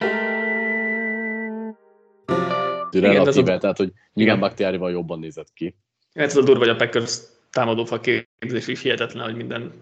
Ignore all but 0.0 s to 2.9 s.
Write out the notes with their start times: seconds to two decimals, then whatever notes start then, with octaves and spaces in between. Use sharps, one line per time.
0.01 G#3 A3 G4 A#4 B6
2.29 C3 F3 F#3 D6
2.51 D5 D6